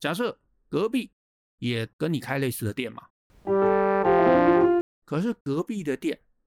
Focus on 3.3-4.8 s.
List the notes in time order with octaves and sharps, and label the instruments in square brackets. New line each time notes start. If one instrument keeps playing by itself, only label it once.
[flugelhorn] G3 [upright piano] G4
[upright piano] A4
[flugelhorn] F3 [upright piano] G4
[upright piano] E4
C4
D4
F4
G4
F4